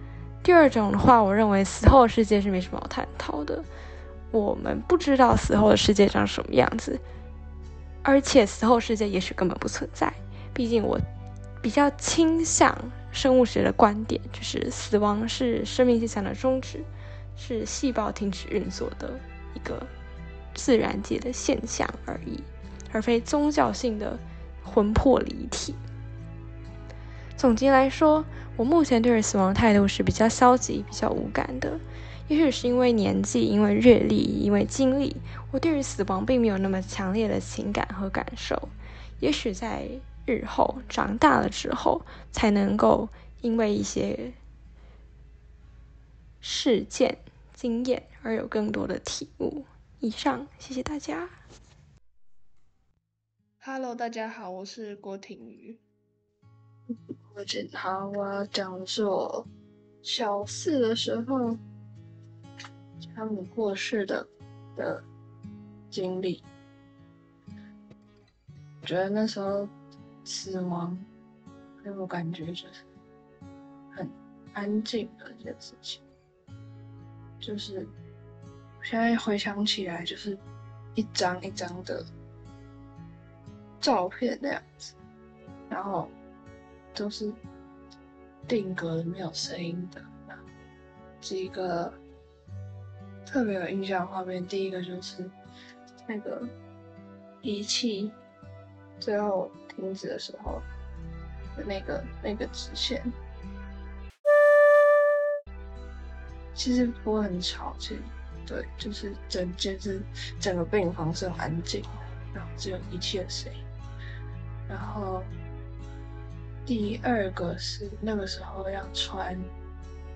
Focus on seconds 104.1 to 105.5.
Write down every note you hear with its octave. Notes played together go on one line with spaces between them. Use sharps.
D5